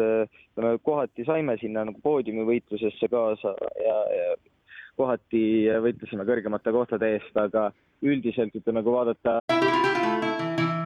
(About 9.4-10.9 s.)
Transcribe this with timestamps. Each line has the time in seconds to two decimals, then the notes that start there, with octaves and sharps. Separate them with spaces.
9.49 E4 E5
9.62 G4
9.68 E4
9.73 F4
9.84 E4 G4
9.95 F4
10.03 A3
10.22 E4
10.39 E3
10.58 E3 E4